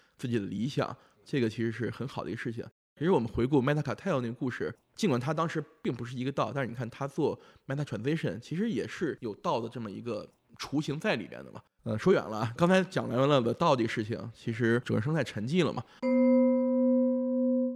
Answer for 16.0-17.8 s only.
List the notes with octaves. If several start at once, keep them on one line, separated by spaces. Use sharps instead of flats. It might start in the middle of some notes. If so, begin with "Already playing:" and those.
B3 C5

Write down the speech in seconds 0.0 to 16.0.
自己的理想，这个其实是很好的一个事情。其实我们回顾 Meta Cartel 那个故事，尽管他当时并不是一个道，但是你看他做 Meta Transition，其实也是有道的这么一个。雏形在里边的嘛，呃，说远了啊，刚才讲完了的道的事情，其实整个生态沉寂了嘛，